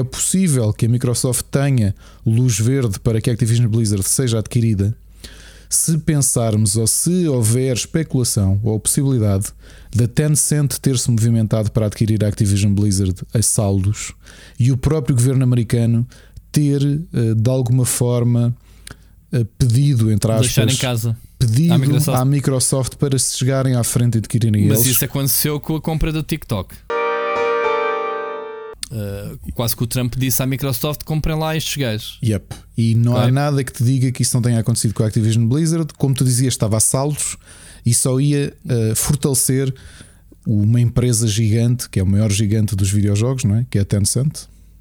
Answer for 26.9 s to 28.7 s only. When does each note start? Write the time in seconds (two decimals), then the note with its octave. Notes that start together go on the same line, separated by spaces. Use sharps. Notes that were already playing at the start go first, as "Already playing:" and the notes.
Already playing: G3 C4 D#4 G4 A#4 D5
27.36 A#4
27.64 A4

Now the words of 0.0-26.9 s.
é possível que a Microsoft tenha luz verde para que a Activision Blizzard seja adquirida se pensarmos ou se houver especulação ou possibilidade da Tencent ter-se movimentado para adquirir a Activision Blizzard a saldos e o próprio governo americano ter eh, de alguma forma eh, pedido, entre aspas, em casa. pedido à Microsoft. à Microsoft. para se chegarem à frente e adquirirem Mas eles. isso aconteceu com a compra do TikTok.